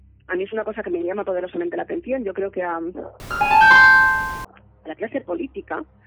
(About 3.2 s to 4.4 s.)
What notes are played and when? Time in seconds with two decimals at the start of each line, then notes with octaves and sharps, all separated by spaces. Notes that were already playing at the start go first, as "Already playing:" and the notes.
3.31 F6
3.41 G#5
3.51 A5
3.61 G6
3.71 C6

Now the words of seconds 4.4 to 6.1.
la clase política